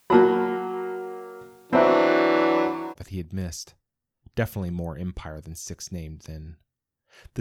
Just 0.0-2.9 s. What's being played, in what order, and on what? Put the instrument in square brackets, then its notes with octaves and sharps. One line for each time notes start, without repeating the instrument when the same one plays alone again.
[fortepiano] F#3 A#3 [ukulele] F#4 A5 B5
[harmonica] E3 F#3 D4 [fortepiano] C4 F#4 [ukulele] B4 E5